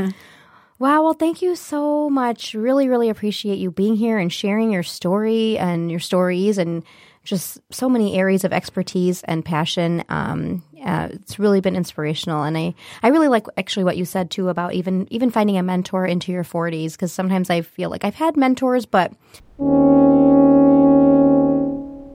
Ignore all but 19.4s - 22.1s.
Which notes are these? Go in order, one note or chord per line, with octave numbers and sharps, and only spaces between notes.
D#2 C4 C#4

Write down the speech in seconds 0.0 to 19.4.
wow. Well, thank you so much. Really, really appreciate you being here and sharing your story and your stories and just so many areas of expertise and passion. Um, uh, it's really been inspirational, and I, I really like actually what you said too about even even finding a mentor into your forties because sometimes I feel like I've had mentors, but